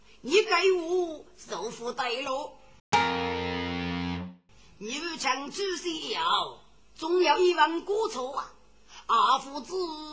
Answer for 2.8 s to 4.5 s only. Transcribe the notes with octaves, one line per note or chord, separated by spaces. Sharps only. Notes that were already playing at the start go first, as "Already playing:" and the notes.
F2 A#4 G#5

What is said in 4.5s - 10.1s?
你将主席要，总要一万过错啊。阿父子